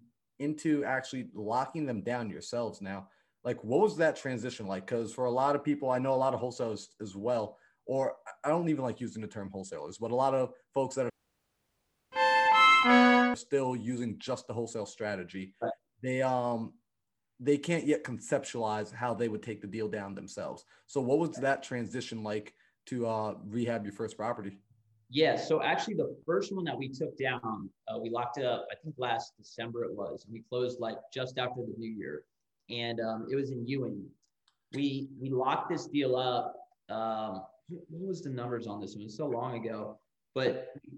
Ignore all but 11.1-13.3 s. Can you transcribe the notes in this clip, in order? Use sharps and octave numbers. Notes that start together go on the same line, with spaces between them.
C5 A5
C6 E6
B3 C#5